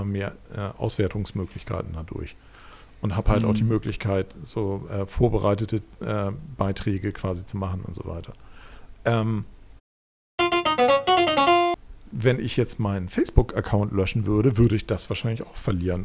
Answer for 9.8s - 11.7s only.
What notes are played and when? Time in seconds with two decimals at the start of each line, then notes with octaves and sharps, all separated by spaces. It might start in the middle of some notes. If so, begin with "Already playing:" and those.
10.39 F4
10.52 F4
10.66 D#4
10.78 B3
10.88 C#4
11.07 F#4
11.17 F4
11.27 D#4
11.37 C#4
11.47 F4